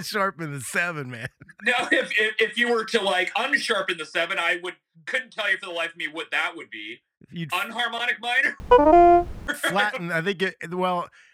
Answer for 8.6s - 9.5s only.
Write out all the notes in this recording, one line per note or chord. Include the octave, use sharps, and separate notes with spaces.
B4
D4
D#4
F4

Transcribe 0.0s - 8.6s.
to sharpen the seven, man. Now, if, if if you were to like unsharpen the seven, I would couldn't tell you for the life of me what that would be. You'd Unharmonic minor.